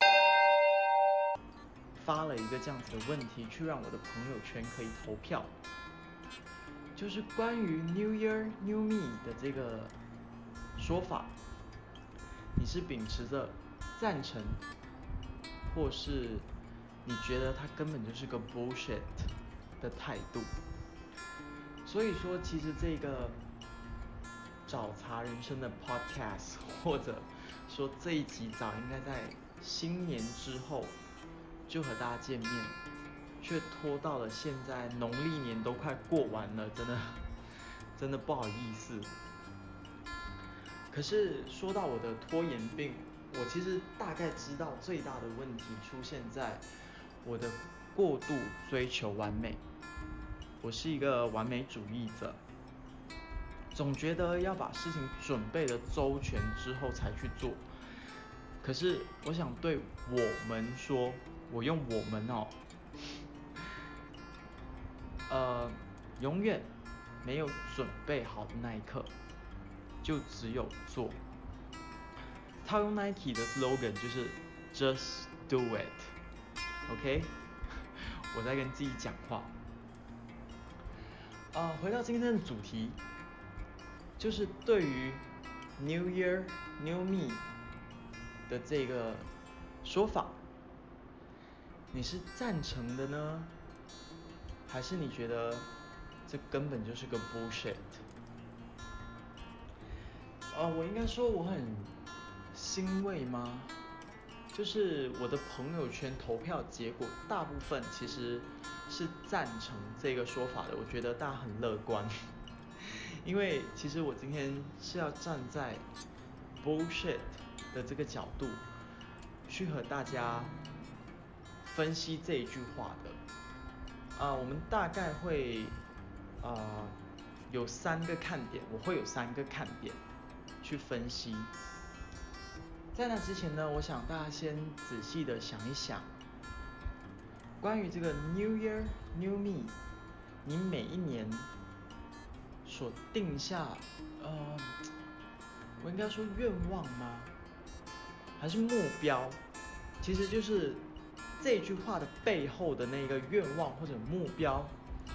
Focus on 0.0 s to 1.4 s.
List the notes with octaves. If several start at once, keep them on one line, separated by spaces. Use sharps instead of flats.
D5 G5 A#5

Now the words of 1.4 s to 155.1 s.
发了一个这样子的问题，去让我的朋友圈可以投票。就是关于 New Year New Me 的这个 说法，你是秉持着赞成，或是 你觉得它根本就是个 bullshit 的态度？所以说，其实这个 找茬人生的 podcast， 或者 说这一集早应该在新年之后就和大家见面。却拖到了现在，农历年都快过完了，真的，真的不好意思。可是说到我的拖延病，我其实大概知道最大的问题出现在我的过度追求完美。我是一个完美主义者，总觉得要把事情准备的周全之后才去做。可是我想对我们说，我用我们哦。呃，永远没有准备好的那一刻，就只有做。套用 Nike 的 slogan 就是 Just do it，OK？我在跟自己讲话。啊，回到今天的主题，就是对于 New Year New Me 的这个说法，你是赞成的呢？还是你觉得 这根本就是个 bullshit？呃，我应该说我很欣慰吗？就是我的朋友圈投票结果，大部分其实是赞成这个说法的。我觉得大家很乐观，因为其实我今天是要站在 bullshit 的这个角度去和大家分析这一句话的。啊，我们大概会，呃，有三个看点，我会有三个看点去分析。在那之前呢，我想大家先仔细的想一想，关于这个 New Year New Me，你每一年所定下，呃，我应该说愿望吗？还是目标？其实就是。这句话的背后的那个愿望或者目标，